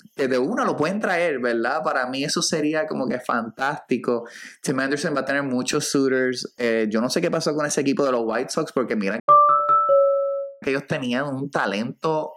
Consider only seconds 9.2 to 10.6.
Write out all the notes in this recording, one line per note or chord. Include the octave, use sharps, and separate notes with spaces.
D5 D6
E6
D5
E6
C#5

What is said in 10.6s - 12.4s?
que ellos tenían un talento